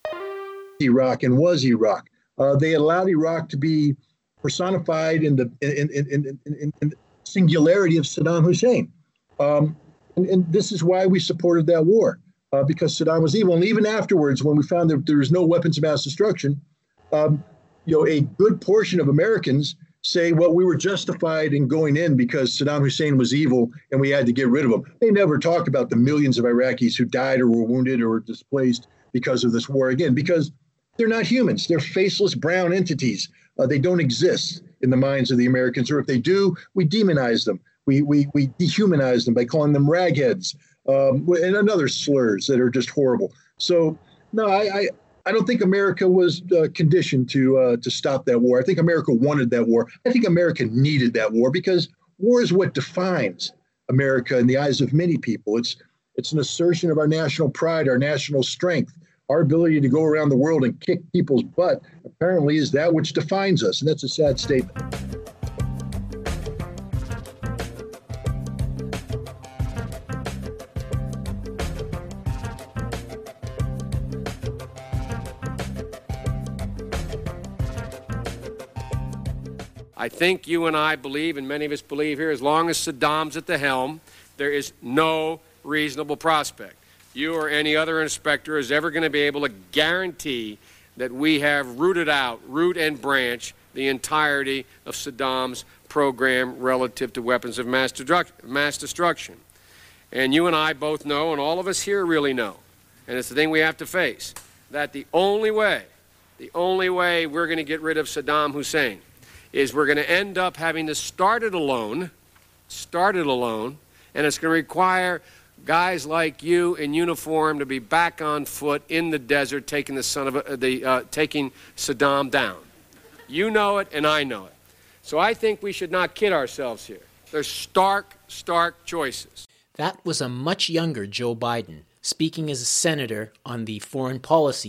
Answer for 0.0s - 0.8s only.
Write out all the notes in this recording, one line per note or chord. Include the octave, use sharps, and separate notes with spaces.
D#5
F4
G4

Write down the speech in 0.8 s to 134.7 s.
Iraq and was Iraq. Uh, they allowed Iraq to be personified in the in, in, in, in, in singularity of Saddam Hussein. Um, and, and, this is why we supported that war, uh, because Saddam was evil. And even afterwards, when we found that there was no weapons of mass destruction, um, you know, a good portion of Americans say, well, we were justified in going in because Saddam Hussein was evil and we had to get rid of him. They never talked about the millions of Iraqis who died or were wounded or displaced because of this war again, because they're not humans. They're faceless brown entities uh, they don't exist in the minds of the Americans, or if they do, we demonize them. We, we, we dehumanize them by calling them ragheads um, and other slurs that are just horrible. So, no, I, I, I don't think America was uh, conditioned to uh, to stop that war. I think America wanted that war. I think America needed that war because war is what defines America in the eyes of many people. It's it's an assertion of our national pride, our national strength our ability to go around the world and kick people's butt apparently is that which defines us. And that's a sad statement. I think you and I believe, and many of us believe here, as long as Saddam's at the helm, there is no reasonable prospect you or any other inspector is ever going to be able to guarantee that we have rooted out, root and branch, the entirety of Saddam's program relative to weapons of mass, mass destruction. And you and I both know, and all of us here really know, and it's the thing we have to face, that the only way, the only way we're going to get rid of Saddam Hussein is we're going to end up having to start it alone, start it alone, and it's going to require guys like you in uniform to be back on foot in the desert taking the son of a, the uh, taking Saddam down. You know it and I know it. So I think we should not kid ourselves here. There's stark, stark choices. That was a much younger Joe Biden speaking as a senator on the Foreign Policy